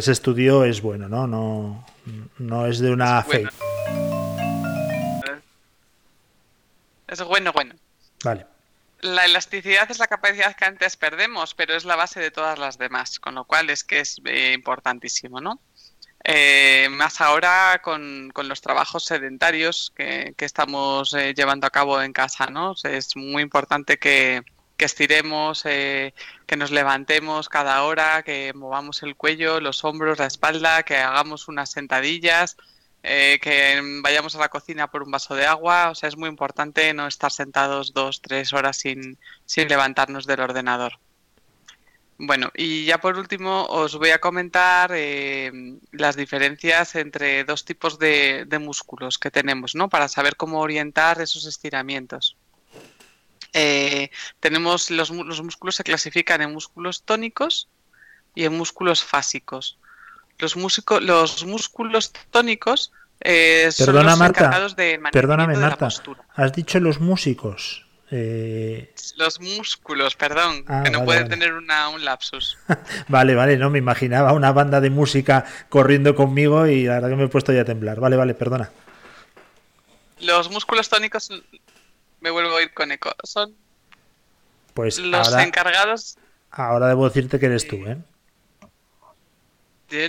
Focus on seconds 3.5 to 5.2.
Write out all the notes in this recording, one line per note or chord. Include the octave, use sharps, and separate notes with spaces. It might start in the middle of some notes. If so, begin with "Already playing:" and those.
G#2 D5
D#5
E3 A3 C#4
D5
G#2 E5
E3 A3 C#4 F5
C#3 E5
D#5
F#3 B3 D#5
F5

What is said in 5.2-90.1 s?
fake. es bueno, bueno. Vale. La elasticidad es la capacidad que antes perdemos, pero es la base de todas las demás, con lo cual es que es eh, importantísimo, ¿no? Eh, más ahora con, con los trabajos sedentarios que, que estamos eh, llevando a cabo en casa, ¿no? Es muy importante que, que estiremos, eh, que nos levantemos cada hora, que movamos el cuello, los hombros, la espalda, que hagamos unas sentadillas, eh, que vayamos a la cocina por un vaso de agua. O sea, es muy importante no estar sentados dos, tres horas sin, sin levantarnos del ordenador. Bueno, y ya por último os voy a comentar eh, las diferencias entre dos tipos de, músculos que tenemos, ¿no? Para saber cómo orientar esos estiramientos. Eh, tenemos los, los músculos se clasifican en músculos tónicos y en músculos fásicos. Los, músico- los músculos tónicos eh, son Perdona, los Marta. encargados mantenimiento Perdóname, de la postura. Has dicho los músicos. Eh, Los músculos, perdón, Ah, que no vale, puede vale. tener una, un lapsus. vale, vale, no me imaginaba una banda de música corriendo conmigo y la verdad que me he puesto ya a temblar. Vale, vale, perdona. Los músculos tónicos, me vuelvo a ir con eco, son Pues los ahora, encargados. ahora debo decirte que eres tú, ¿eh? Yo